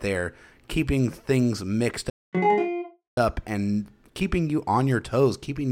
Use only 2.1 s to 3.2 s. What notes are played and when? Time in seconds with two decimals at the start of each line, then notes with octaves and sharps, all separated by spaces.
2.35 F#3
2.42 G#4
2.50 G#3
2.58 F4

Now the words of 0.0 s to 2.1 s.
there, keeping things mixed